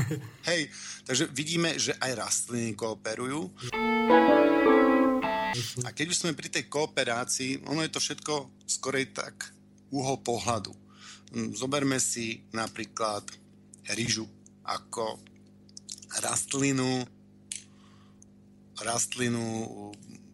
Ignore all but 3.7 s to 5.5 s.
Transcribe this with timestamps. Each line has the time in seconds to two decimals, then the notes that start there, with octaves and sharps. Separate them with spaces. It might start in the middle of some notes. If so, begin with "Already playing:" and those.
3.74 A#3 A4
4.10 C#4 E4 B4 G#5
4.28 D4 A4 B4 D5
4.66 C4 A4 D6
5.24 G2 E5 A5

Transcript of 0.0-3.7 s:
Hej, takže vidíme, že aj rastliny kooperujú.